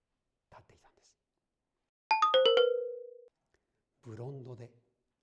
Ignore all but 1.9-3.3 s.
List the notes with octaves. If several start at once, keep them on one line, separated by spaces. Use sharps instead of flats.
A5
D#6
C5
A#4
B4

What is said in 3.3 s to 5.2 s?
ブロンドで